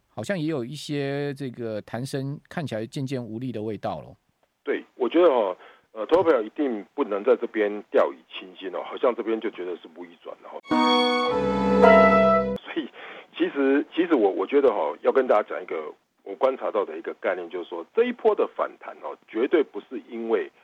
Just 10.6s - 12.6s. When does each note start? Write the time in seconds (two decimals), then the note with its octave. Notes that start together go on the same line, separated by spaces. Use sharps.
10.71 B3 D#4 C#6
11.31 C2 C#3 A#3 A4 B4
11.83 A#4 E5 F5 B5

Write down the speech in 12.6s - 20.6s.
所以其实，其实我我觉得哈，要跟大家讲一个我观察到的一个概念，就是说这一波的反弹哦，绝对不是因为。